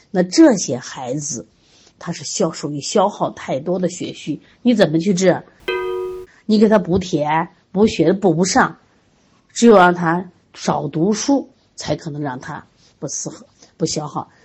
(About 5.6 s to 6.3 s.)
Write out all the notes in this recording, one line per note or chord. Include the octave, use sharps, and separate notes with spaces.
F#4 A#4